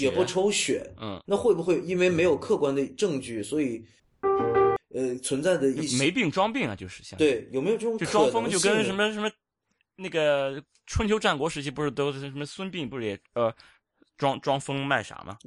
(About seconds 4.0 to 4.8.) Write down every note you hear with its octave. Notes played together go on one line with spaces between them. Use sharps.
G4
A#2
G4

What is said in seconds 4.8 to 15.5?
呃存在的一些没病装病啊，就是像对有没有这种就可装疯就能性？呢跟什么什么那个春秋战国时期不是都是什么孙膑不是也呃装装疯卖傻吗？